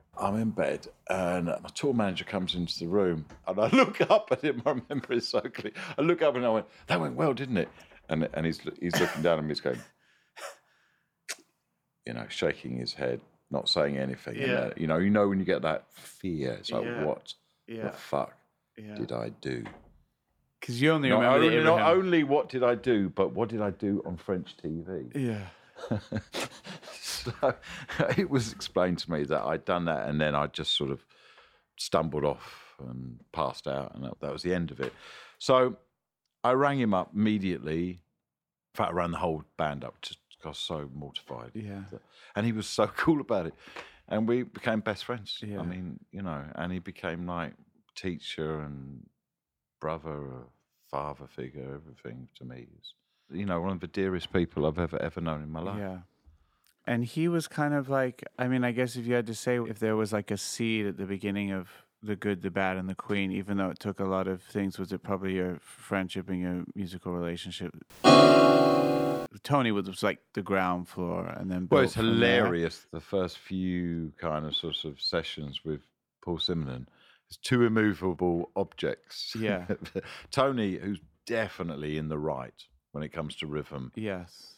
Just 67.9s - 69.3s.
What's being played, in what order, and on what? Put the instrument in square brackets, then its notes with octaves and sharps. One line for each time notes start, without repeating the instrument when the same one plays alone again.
[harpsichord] B2 D3 E3 C4 C#4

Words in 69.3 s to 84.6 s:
Tony was, was like the ground floor, and then Well, it's from there. hilarious. The first few kind of sort of sessions with Paul Simonon, it's two immovable objects. Yeah. Tony, who's definitely in the right when it comes to rhythm, Yes.